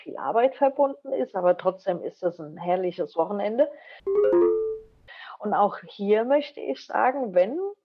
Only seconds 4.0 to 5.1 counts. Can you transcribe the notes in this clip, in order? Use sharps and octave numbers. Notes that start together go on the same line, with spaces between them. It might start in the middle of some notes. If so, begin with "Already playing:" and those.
G4
G#4
C5
F4
A4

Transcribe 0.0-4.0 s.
viel Arbeit verbunden ist, aber trotzdem ist es ein herrliches Wochenende.